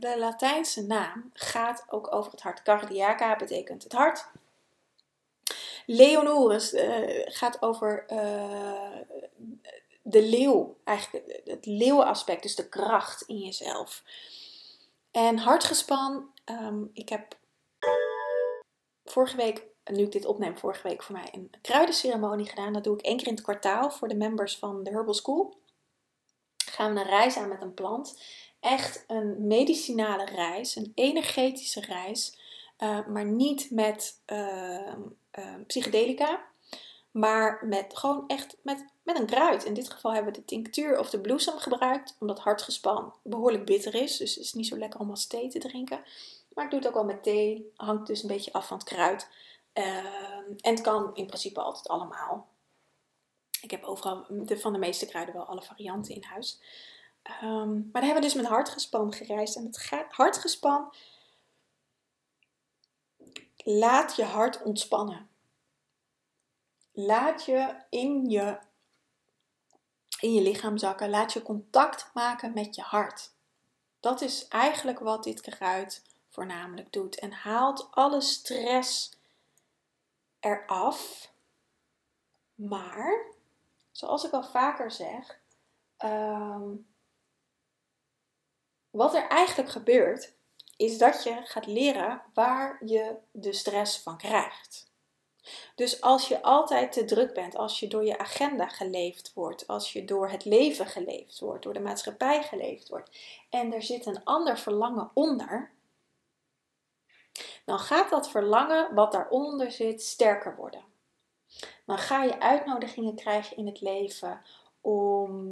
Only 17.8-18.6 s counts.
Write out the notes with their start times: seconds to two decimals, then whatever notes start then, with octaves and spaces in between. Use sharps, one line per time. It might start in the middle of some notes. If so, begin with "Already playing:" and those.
17.82 A4 B4 D5 B5 G#6 A6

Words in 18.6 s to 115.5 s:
vorige week, nu ik dit opneem, vorige week voor mij een kruidenceremonie gedaan. Dat doe ik één keer in het kwartaal voor de members van de Herbal School. Gaan we een reis aan met een plant. Echt een medicinale reis, een energetische reis, uh, maar niet met psychedelica. Maar met gewoon echt met, met een kruid. In dit geval hebben we de tinctuur of de bloesem gebruikt. Omdat hartgespan behoorlijk bitter is. Dus het is niet zo lekker om als thee te drinken. Maar ik doe het ook wel met thee. Hangt dus een beetje af van het kruid. Uh, en het kan in principe altijd allemaal. Ik heb overal van de meeste kruiden wel alle varianten in huis. Um, maar dan hebben we dus met hartgespan gereisd. En met hartgespan laat je hart ontspannen laat je in je, in je lichaam zakken. Laat je contact maken met je hart. Dat is eigenlijk wat dit kruid voornamelijk doet. En haalt alle stress eraf. Maar, zoals ik al vaker zeg, um, wat er eigenlijk gebeurt, is dat je gaat leren waar je de stress van krijgt. Dus als je altijd te druk bent, als je door je agenda geleefd wordt, als je door het leven geleefd wordt, door de maatschappij geleefd wordt, en er zit een ander verlangen onder, dan gaat dat verlangen wat daaronder zit sterker worden. Dan ga je uitnodigingen krijgen in het leven om